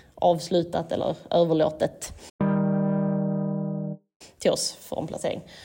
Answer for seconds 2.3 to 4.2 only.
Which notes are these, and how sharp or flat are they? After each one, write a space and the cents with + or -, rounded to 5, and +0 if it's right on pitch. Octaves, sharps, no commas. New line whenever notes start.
D#3 +0 G3 +10